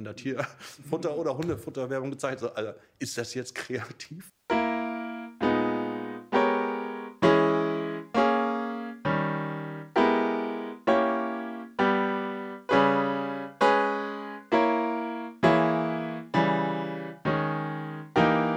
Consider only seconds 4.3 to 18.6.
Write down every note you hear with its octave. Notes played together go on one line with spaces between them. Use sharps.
A#3 E4 A#4
A#2 G#3 B3 D#4
G#3 B3 G4 A#4 C#5
E3 G#3 C#4 E4 G#4
A#3 C#4 G#4
D#3 G3 C#4
G#3 B3 E4 G4 A#4
A#3 C#4 E4 G4 C#5
G3 B3 G4
C#3 G3 C#4 G#4 B4
G#3 C#4 G#4 B4
A#3 E4 A#4 C#5
E3 A#3 E4 G#4 C#5
C#3 E3 G3
D#3 G#3 C#4 G#4
E3 A#3 D#4 G4 A#4